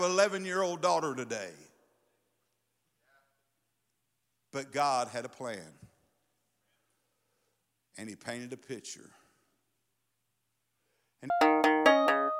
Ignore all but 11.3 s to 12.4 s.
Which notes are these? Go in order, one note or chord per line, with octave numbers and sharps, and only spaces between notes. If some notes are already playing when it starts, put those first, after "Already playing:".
Already playing: F5
D#3
D#3
C#4 D#5
C#3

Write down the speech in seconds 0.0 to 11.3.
an 11 year old daughter today. But God had a plan. And He painted a picture. And